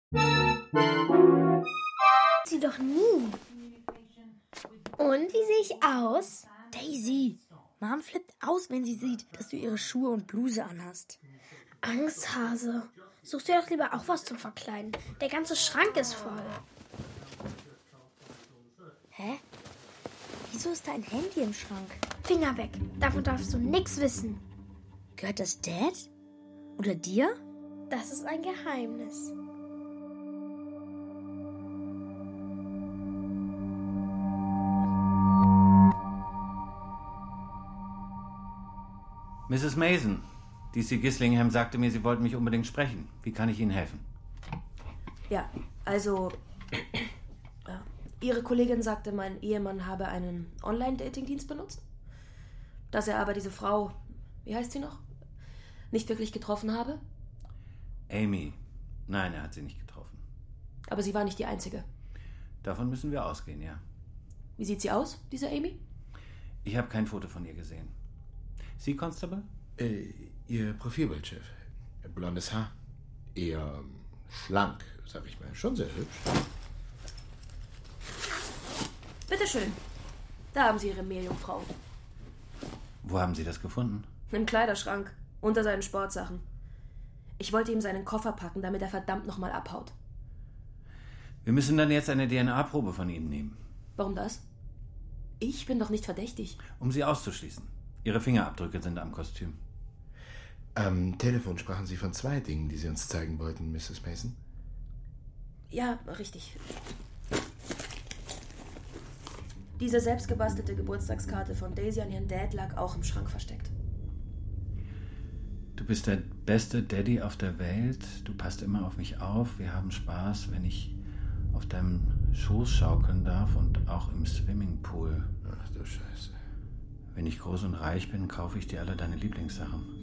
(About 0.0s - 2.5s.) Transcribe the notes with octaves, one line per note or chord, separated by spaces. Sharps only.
D2 B3 A#4 A5 E6
D3 E3 A4 A#4 C6 F#6
E3 A#3 C#4 F4 F#4
D#6
D#5 E5 G5 C6 D6 E6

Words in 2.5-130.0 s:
sie doch nie. Und wie sehe ich aus? Daisy, Mom flippt aus, wenn sie sieht, dass du ihre Schuhe und Bluse anhast. Angsthase. Such dir doch lieber auch was zum Verkleiden. Der ganze Schrank ist voll. Hä? Wieso ist da ein Handy im Schrank? Finger weg. Davon darfst du nichts wissen. Gehört das Dad? Oder dir? Das ist ein Geheimnis. Mrs. Mason, DC Gislingham sagte mir, Sie wollten mich unbedingt sprechen. Wie kann ich Ihnen helfen? Ja, also. Ihre Kollegin sagte, mein Ehemann habe einen Online-Dating-Dienst benutzt. Dass er aber diese Frau, wie heißt sie noch? Nicht wirklich getroffen habe. Amy. Nein, er hat sie nicht getroffen. Aber sie war nicht die Einzige. Davon müssen wir ausgehen, ja. Wie sieht sie aus, diese Amy? Ich habe kein Foto von ihr gesehen. Sie, Constable? Äh, ihr Profilbildchef. Blondes Haar. Eher ähm, schlank, sag ich mal. Schon sehr hübsch. Bitteschön. Da haben Sie Ihre Meerjungfrau. Wo haben Sie das gefunden? Im Kleiderschrank. Unter seinen Sportsachen. Ich wollte ihm seinen Koffer packen, damit er verdammt nochmal abhaut. Wir müssen dann jetzt eine DNA-Probe von Ihnen nehmen, Warum das? Ich bin doch nicht verdächtig. um Sie auszuschließen. Ihre Fingerabdrücke sind am Kostüm. Am Telefon sprachen Sie von zwei Dingen, die Sie uns zeigen wollten, Mrs. Mason. Ja, richtig. Diese selbstgebastelte Geburtstagskarte von Daisy an ihren Dad lag auch im Schrank versteckt. Du bist der beste Daddy auf der Welt. Du passt immer auf mich auf. Wir haben Spaß, wenn ich auf deinem Schoß schaukeln darf und auch im Swimmingpool. Ach du Scheiße. Wenn ich groß und reich bin, kaufe ich dir alle deine Lieblingssachen.